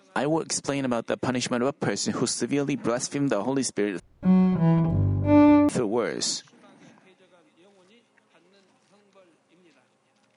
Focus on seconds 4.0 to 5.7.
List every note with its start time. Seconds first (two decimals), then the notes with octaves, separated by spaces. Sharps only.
4.24 F#3
4.59 E3
4.89 G1
5.26 D4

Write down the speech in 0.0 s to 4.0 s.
I will explain about the punishment of a person who severely blasphemed the Holy Spirit